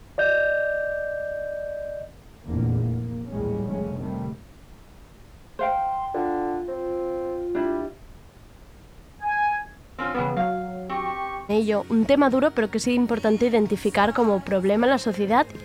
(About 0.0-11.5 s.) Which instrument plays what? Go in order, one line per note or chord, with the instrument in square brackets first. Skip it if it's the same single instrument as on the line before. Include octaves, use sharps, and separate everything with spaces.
[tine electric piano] D5 D#5 G6
[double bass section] F1 A#1 E2 A#2 D3 A#3
A#3
A1 D#2 G3 G#3 C#4
F1 C#3 G#3 A3 C#4
C3 D#3 G3 A3
[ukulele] C5 F5 G5 [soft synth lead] C6
[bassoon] D3 [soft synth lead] F4
[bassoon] C4
[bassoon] G3 [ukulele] D4 E4
[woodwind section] G#5
[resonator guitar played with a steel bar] C4 C#4 F4
[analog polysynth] C#3 B3 [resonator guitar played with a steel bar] E3 G3
[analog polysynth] F#3 [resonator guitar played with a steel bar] F5
[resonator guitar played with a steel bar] C4 [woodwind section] G4 C#6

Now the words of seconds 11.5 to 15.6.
ello. Un tema duro, pero que sí importante identificar como problema en la sociedad